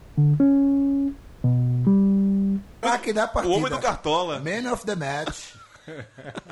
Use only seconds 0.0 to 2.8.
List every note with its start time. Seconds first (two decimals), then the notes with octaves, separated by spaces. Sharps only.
0.18 D3
0.40 C#4
1.44 B2
1.87 G3